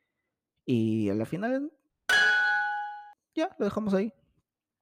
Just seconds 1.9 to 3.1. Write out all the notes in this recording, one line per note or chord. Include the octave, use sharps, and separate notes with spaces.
G#5 F#6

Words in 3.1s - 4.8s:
ya lo dejamos ahí.